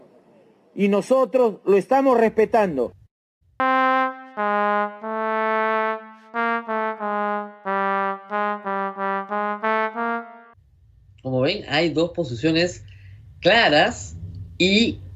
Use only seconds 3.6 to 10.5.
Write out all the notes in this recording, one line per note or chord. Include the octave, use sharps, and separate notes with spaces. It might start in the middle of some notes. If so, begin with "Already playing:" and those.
Already playing: C4
G#3
A3
A#3
A3
G#3
G3
G#3
G3
G3
G#3
A3
A#3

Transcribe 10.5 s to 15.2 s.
Como ven, hay dos posiciones claras y